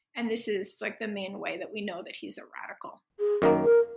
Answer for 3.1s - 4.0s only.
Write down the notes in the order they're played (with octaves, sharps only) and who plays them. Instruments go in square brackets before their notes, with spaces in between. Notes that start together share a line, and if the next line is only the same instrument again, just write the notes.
[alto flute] G#4
[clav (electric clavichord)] F#2 D#3 A#3
[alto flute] A#4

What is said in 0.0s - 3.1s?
and this is like the main way that we know that he's a radical.